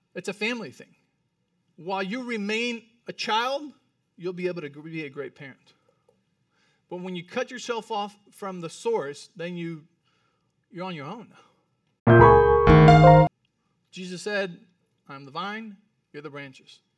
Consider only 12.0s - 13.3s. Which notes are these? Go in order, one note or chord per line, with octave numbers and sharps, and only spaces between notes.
A#2 E5 G6
C#2 G#4 A#4 G#5 B5 C#6
G1 D2 D#3
F5
C5 A#5